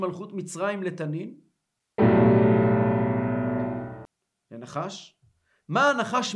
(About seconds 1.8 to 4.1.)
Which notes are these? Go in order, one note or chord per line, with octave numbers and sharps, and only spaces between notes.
B1 E2 A2 F#3 G3 A3